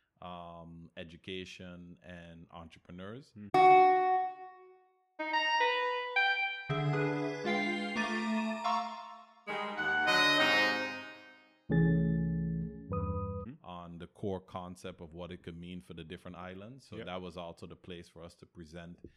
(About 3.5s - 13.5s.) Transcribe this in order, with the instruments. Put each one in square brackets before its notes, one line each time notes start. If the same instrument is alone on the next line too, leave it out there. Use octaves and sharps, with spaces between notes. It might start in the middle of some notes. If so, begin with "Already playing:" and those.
[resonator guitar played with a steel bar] F#4
[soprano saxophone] D#4
A#5
B4
G5
[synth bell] D3 G#4 E5
D4 G#4 B4
G#3 F4 F5 G5 C7
A3 E5 A#5 D6 A6 D#7
F5 A#5 C6 C#6 E6
[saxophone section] D#3 G3 G#3
D#2 F#5
[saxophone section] D3 F#3 [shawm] D#5
[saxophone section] G#2 C3 C4 [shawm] D#4
[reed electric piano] C2 E3 A3 C#4 G#4 A6
E2 G2 B4 D#6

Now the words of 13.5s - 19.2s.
on the core concept of what it could mean for the different islands. So Yeah. that was also the place for us to present